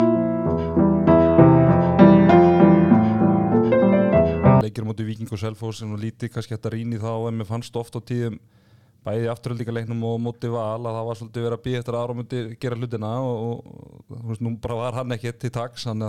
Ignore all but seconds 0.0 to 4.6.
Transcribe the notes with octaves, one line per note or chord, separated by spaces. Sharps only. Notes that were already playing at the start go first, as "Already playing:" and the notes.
Already playing: A#2 E4
F3
E2
E3 G3
E2 E4
C3 E3
F2
E3 G3
F2 F4
E3 G3
A2
E3 G3
A#2 A4
C5
G3
D5
E2 E5
C3 G3